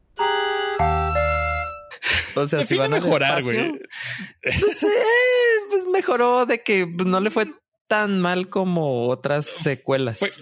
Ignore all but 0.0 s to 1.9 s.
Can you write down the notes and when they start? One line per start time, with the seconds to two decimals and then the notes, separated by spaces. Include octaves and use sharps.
0.19 G4 G#4 A#5 F#6
0.79 D#2 G4 F5 F#5 A5 E6
1.15 D5 F5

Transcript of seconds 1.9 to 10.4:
o sea, si van a mejorar, güey. Pues, mejoró de que pues, no le fue tan mal como otras secuelas.